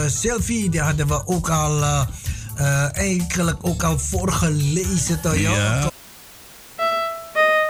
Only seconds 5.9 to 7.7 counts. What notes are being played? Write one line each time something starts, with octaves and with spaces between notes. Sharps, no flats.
E5
D#5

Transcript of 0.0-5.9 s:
Sylvie. Die hadden we ook al. eh, eigenlijk ook al voorgelezen. Toch, ja.